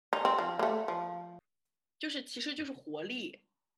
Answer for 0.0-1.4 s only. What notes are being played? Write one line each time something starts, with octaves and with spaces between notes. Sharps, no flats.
D#4
C4
F3
A#3
A3
F3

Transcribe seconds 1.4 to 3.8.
就是，其实就是活力，